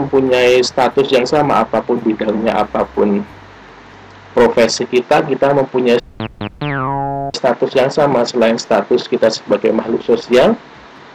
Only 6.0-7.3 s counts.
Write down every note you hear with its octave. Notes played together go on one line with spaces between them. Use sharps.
A2
G#2
D3
C#3
C3
C#3